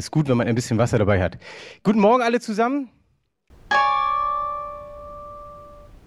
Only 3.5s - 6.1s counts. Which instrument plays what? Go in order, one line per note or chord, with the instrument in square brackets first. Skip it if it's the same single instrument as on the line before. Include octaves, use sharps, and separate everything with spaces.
[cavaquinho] C#5 D5 G#5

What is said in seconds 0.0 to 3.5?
ist gut, wenn man ein bisschen Wasser dabei hat. Guten Morgen alle zusammen.